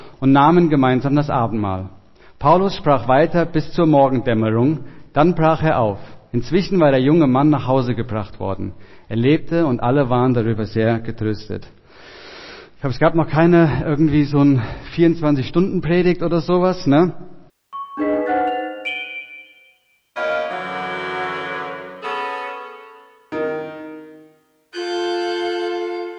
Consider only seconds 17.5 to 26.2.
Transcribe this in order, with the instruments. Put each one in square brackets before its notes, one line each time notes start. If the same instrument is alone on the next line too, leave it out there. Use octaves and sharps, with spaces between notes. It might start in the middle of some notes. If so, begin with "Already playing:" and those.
[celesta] C#6
D4 D#4 G#4 B4 D#5 B6
D#4 B4
C5 F#5 F#6 A6
F7
D7 D#7 F#7 G7
[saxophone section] E2 A#3 C#4 F4 D#5
F#2 D3 E3 F#3
B3 C#4 G#4 A4
[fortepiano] D#3
[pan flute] F4 [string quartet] A4 F5 [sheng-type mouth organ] F#6 G6